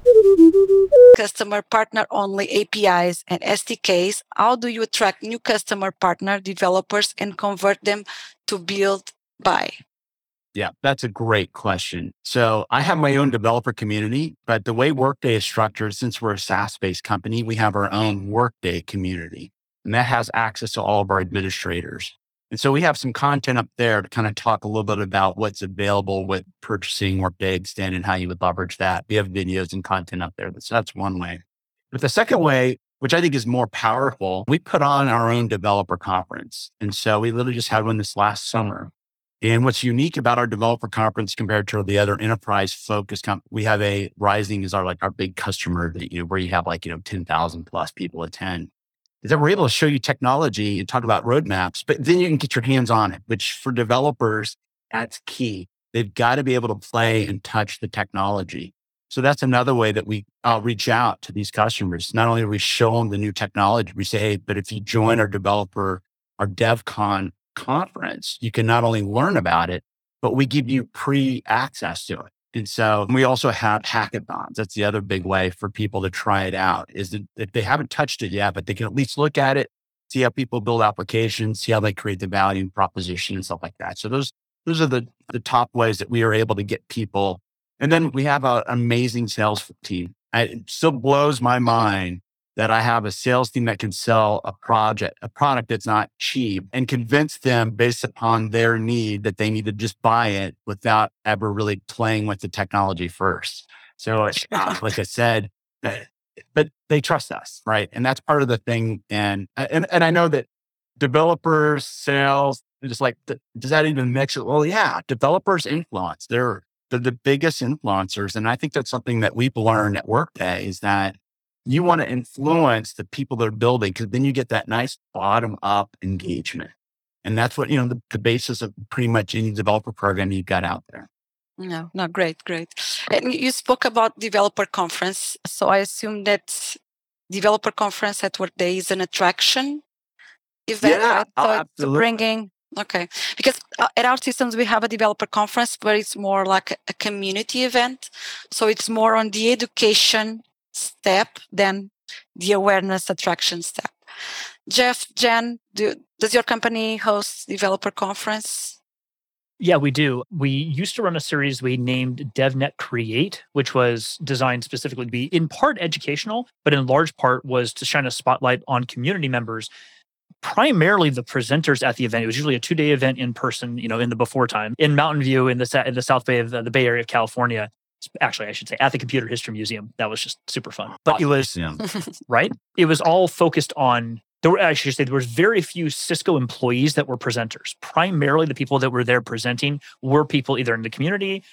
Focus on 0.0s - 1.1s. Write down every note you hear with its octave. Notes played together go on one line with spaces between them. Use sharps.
B4
A4
G4
E4
G4
G4
D5
B4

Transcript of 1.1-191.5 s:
customer partner only APIs and SDKs, how do you attract new customer partner developers and convert them to build by? Yeah, that's a great question. So I have my own developer community, but the way Workday is structured, since we're a SaaS based company, we have our own Workday community and that has access to all of our administrators. And so we have some content up there to kind of talk a little bit about what's available with purchasing Workday Extend and how you would leverage that. We have videos and content up there. So that's one way. But the second way which I think is more powerful. We put on our own developer conference. And so we literally just had one this last summer. And what's unique about our developer conference compared to the other enterprise focused comp, we have a rising is our like our big customer that, you know, where you have like, you know, 10,000 plus people attend that we're able to show you technology and talk about roadmaps, but then you can get your hands on it, which for developers, that's key. They've got to be able to play and touch the technology. So that's another way that we uh, reach out to these customers. Not only do we show them the new technology, we say, hey, but if you join our developer, our DevCon conference, you can not only learn about it, but we give you pre access to it. And so we also have hackathons. That's the other big way for people to try it out is that if they haven't touched it yet, but they can at least look at it, see how people build applications, see how they create the value proposition and stuff like that. So those, those are the, the top ways that we are able to get people. And then we have an amazing sales team. It still blows my mind that I have a sales team that can sell a project, a product that's not cheap and convince them based upon their need that they need to just buy it without ever really playing with the technology first. So, uh, like I said, but they trust us, right? And that's part of the thing. And, and, and I know that developers, sales, just like, does that even mix it? Well, yeah, developers influence. They're, they're the biggest influencers. And I think that's something that we've learned at Workday is that you want to influence the people that are building because then you get that nice bottom up engagement. And that's what, you know, the, the basis of pretty much any developer program you've got out there. No, no, great, great. And you spoke about developer conference. So I assume that developer conference at Workday is an attraction event. Yeah, right? so bringing Okay, because uh, at OutSystems, we have a developer conference, but it's more like a community event. So it's more on the education step than the awareness attraction step. Jeff, Jen, do, does your company host developer conference? Yeah, we do. We used to run a series we named DevNet Create, which was designed specifically to be in part educational, but in large part was to shine a spotlight on community members primarily the presenters at the event. It was usually a two day event in person, you know, in the before time in Mountain View in the in the South Bay of the, the Bay Area of California. Actually, I should say at the Computer History Museum. That was just super fun. But it was right. It was all focused on. There were, I should say there was very few Cisco employees that were presenters. Primarily, the people that were there presenting were people either in the community,